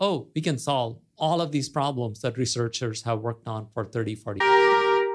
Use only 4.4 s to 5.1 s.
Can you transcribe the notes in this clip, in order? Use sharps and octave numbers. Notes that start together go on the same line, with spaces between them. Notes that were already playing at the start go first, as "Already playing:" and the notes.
Already playing: G4 A#4